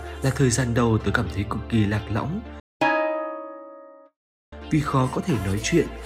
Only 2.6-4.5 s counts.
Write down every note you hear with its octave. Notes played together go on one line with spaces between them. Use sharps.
C#4 D#4 E4 C#5 D#5 G#5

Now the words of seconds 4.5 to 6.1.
vì khó có thể nói chuyện,